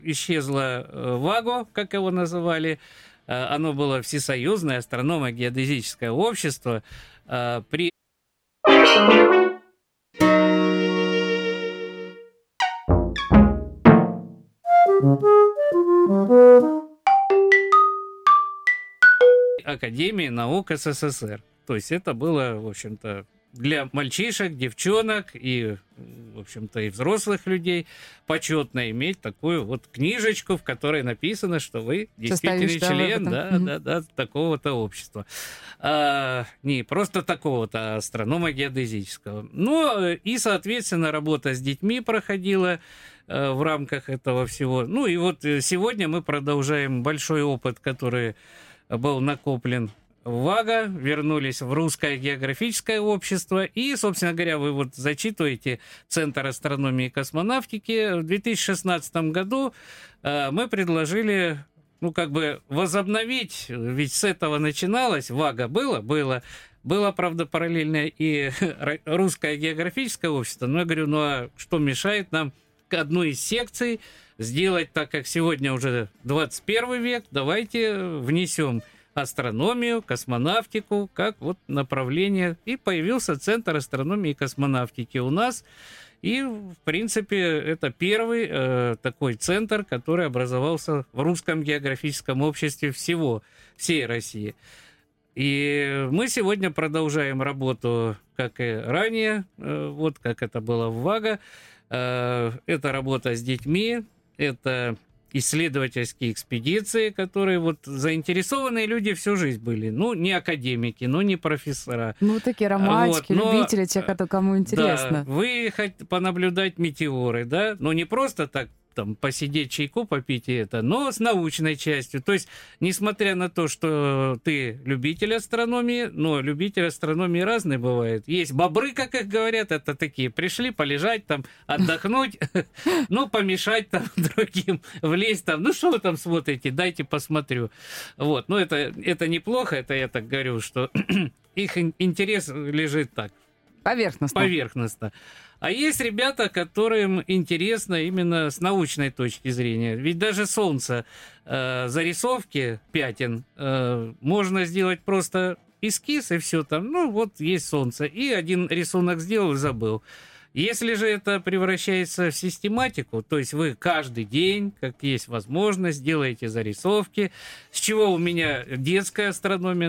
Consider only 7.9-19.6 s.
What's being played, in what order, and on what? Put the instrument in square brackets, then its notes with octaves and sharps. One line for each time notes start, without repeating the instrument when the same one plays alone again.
[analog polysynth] C#4 E4 G4 C5 D5 D#5
A#4 D#5 C6 E6 F#6 G6
G#3
A3 D4 F4 B4
F#4
[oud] F#3 D#4 [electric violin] A#4
[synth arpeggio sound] F#5 A#5
A1 F2
C#6 G#6
A#1 D#2 C#3 G#3
A2 D3 D#3 F3 A3 A#3
[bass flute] F5
G4
C#3
G#4
D5
F4
F4
G3
B3
D#4
[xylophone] G5
G4
B6
D#6
D6
B6
F#6
B4